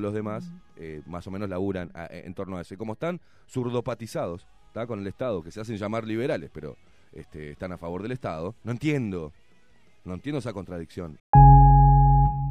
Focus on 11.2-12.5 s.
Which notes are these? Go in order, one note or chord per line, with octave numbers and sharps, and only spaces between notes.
G1 C#3 G#5